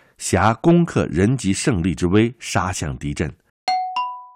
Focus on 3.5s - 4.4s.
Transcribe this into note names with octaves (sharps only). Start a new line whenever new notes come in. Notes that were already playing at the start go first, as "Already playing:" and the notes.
F#5
B5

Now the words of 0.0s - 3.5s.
挟攻克人吉胜利之威，杀向敌阵，